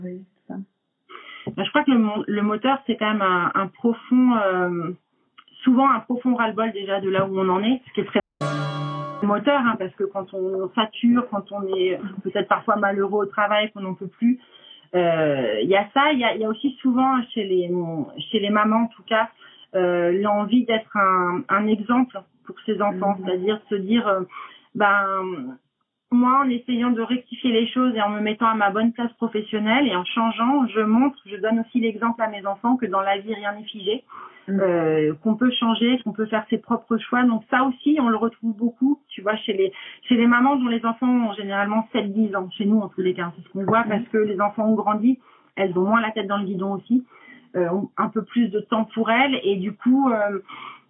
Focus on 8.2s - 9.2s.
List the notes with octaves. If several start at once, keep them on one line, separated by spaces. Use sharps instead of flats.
D3 G3 E4 C#5